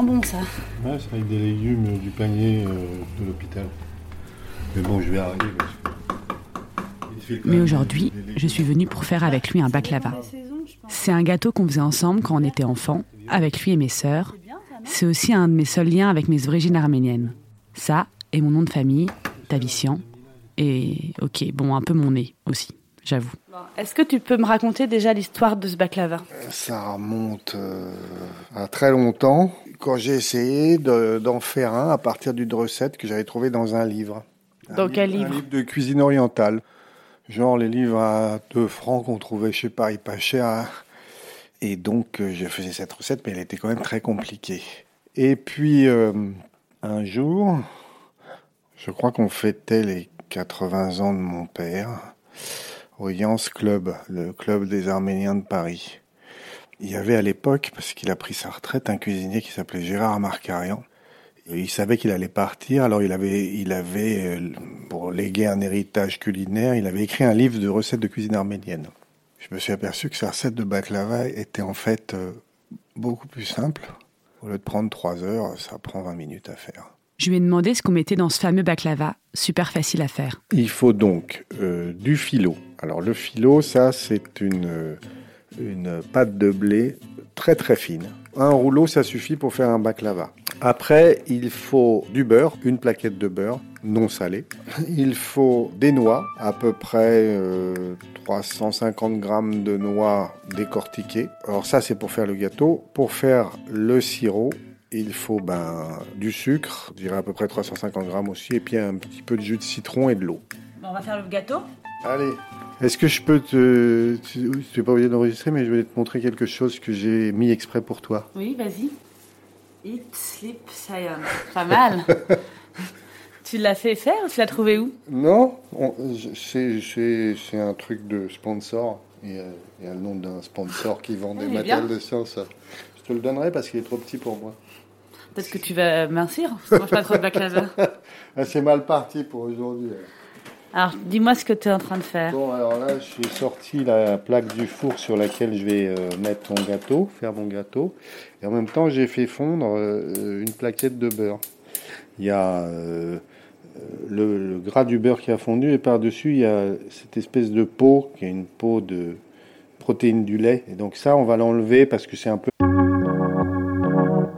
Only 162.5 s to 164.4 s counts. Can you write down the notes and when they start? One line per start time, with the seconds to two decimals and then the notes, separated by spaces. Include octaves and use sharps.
162.60 F#2 C#4
163.01 D#3 F#3
163.42 F#2
163.84 D#3 F#3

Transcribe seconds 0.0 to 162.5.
bon ça. Ouais, c'est avec des légumes du panier euh, de l'hôpital. Mais bon, je vais arriver. parce que- Mais aujourd'hui, je suis venue pour faire avec lui un baklava. C'est un gâteau qu'on faisait ensemble quand on était enfant, avec lui et mes sœurs. C'est aussi un de mes seuls liens avec mes origines arméniennes. Ça, et mon nom de famille, Tavissian. Et, ok, bon, un peu mon nez aussi, j'avoue. Est-ce que tu peux me raconter déjà l'histoire de ce baklava? Ça remonte euh, à très longtemps. Quand j'ai essayé de- d'en faire un à partir d'une recette que j'avais trouvée dans un livre. Un Dans quel Un livre livre de cuisine orientale. Genre les livres à 2 francs qu'on trouvait chez Paris pas cher. Et donc euh, je faisais cette recette, mais elle était quand même très compliquée. Et puis euh, un jour, je crois qu'on fêtait les 80 ans de mon père au Yance Club, le club des Arméniens de Paris. Il y avait à l'époque, parce qu'il a pris sa retraite, un cuisinier qui s'appelait Gérard Marcarian. Il savait qu'il allait partir, alors il avait, il avait, euh, pour léguer un héritage culinaire, il avait écrit un livre de recettes de cuisine arménienne. Je me suis aperçu que sa recette de baklava était en fait euh, beaucoup plus simple. Au lieu de prendre trois heures, ça prend 20 minutes à faire. Je lui ai demandé ce qu'on mettait dans ce fameux baklava, super facile à faire. Il faut donc euh, du phyllo. Alors le phyllo, ça c'est une, une pâte de blé très très fine. Un rouleau, ça suffit pour faire un baklava. Après, il faut du beurre, une plaquette de beurre non salé. Il faut des noix, à peu près euh, 350 grammes de noix décortiquées. Alors ça, c'est pour faire le gâteau. Pour faire le sirop, il faut ben, du sucre, je dirais à peu près 350 grammes aussi, et puis un petit peu de jus de citron et de l'eau. On va faire le gâteau. Allez. Est-ce que je peux te... Tu n'es pas obligé d'enregistrer, mais je vais te montrer quelque chose que j'ai mis exprès pour toi. Oui, vas-y. Eat, sleep, Siam. Pas mal. tu l'as fait faire ou tu l'as trouvé où? Non, c'est- un truc de sponsor. Il y a, il y a le nom d'un sponsor qui vend des matériels de science. Je te le donnerai parce qu'il est trop petit pour moi. Peut-être que tu vas mincir. Je mange pas trop de baklava. Ah, c'est mal parti pour aujourd'hui. Alors, dis-moi ce que tu es en train de faire. Bon, alors là, j'ai sorti la plaque du four sur laquelle je vais euh, mettre mon gâteau, faire mon gâteau. Et en même temps, j'ai fait fondre euh, une plaquette de beurre. Il y a euh, le, le gras du beurre qui a fondu et par-dessus, il y a cette espèce de peau qui est une peau de protéines du lait. Et donc ça, on va l'enlever parce que c'est un peu